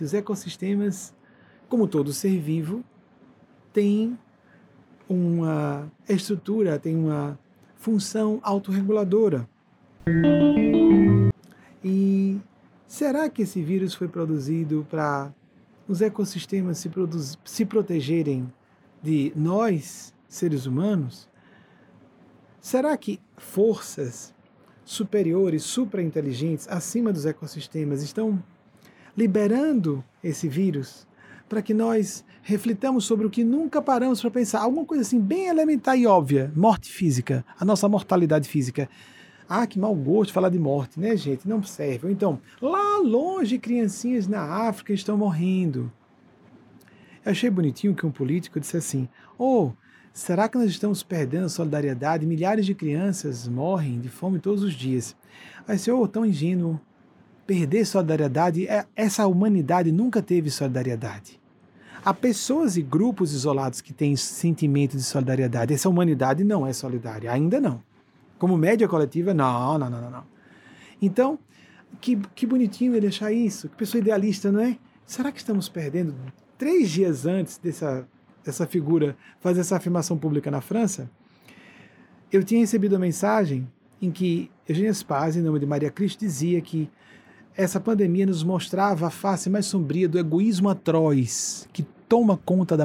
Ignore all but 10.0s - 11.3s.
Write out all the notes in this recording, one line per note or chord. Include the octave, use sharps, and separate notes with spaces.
E3
D4
D4
A3
E4
G3
A2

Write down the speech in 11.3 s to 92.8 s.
E Será que esse vírus foi produzido para os ecossistemas se, se protegerem de nós, seres humanos? Será que forças superiores, supra-inteligentes, acima dos ecossistemas, estão liberando esse vírus para que nós reflitamos sobre o que nunca paramos para pensar? Alguma coisa assim, bem elementar e óbvia: morte física, a nossa mortalidade física. Ah, que mau gosto falar de morte, né, gente? Não serve. então, lá longe, criancinhas na África estão morrendo. Eu achei bonitinho que um político disse assim: Oh, será que nós estamos perdendo a solidariedade? Milhares de crianças morrem de fome todos os dias. Aí disse: Oh, tão ingênuo. Perder solidariedade, é, essa humanidade nunca teve solidariedade. Há pessoas e grupos isolados que têm sentimento de solidariedade. Essa humanidade não é solidária, ainda não. Como média coletiva, não, não, não, não. Então, que, que bonitinho ele deixar isso, que pessoa idealista, não é? Será que estamos perdendo três dias antes dessa, dessa figura fazer essa afirmação pública na França? Eu tinha recebido uma mensagem em que Eugênia Spaz, em nome de Maria Cristo, dizia que essa pandemia nos mostrava a face mais sombria do egoísmo atroz que toma conta da